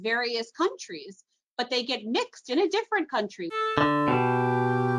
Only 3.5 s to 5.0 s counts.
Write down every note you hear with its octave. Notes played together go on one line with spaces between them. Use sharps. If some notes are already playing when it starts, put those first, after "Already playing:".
Already playing: A4
D3
B2 G4